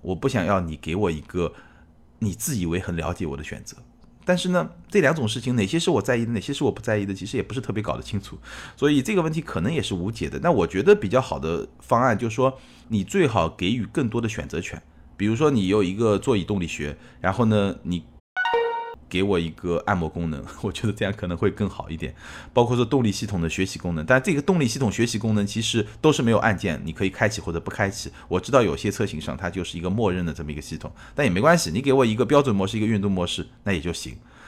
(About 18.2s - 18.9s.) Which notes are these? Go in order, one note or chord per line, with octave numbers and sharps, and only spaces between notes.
F#5
A#5
A#4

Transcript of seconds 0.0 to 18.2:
我不想要你给我一个你自以为很了解我的选择，但是呢，这两种事情哪些是我在意的，哪些是我不在意的，其实也不是特别搞得清楚。所以这个问题可能也是无解的。那我觉得比较好的方案就是说，你最好给予更多的选择权，比如说你有一个座椅动力学，然后呢，你。